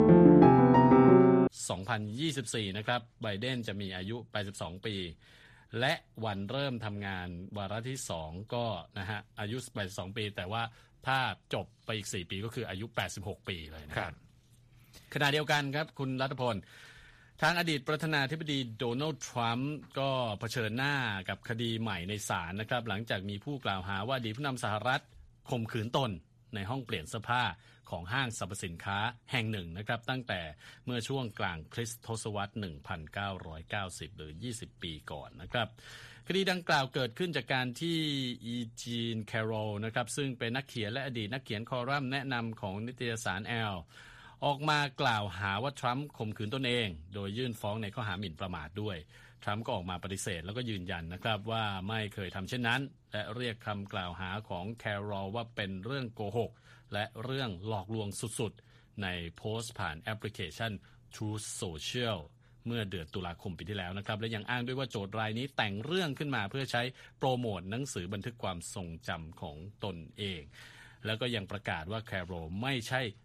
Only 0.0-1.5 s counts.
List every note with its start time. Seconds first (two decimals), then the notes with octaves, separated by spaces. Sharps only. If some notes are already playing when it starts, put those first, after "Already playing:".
Already playing: D#2 A3
0.09 F3
0.25 D3
0.42 C3 G#5
0.58 B3
0.74 C3 A#5
0.91 C3
1.07 F#3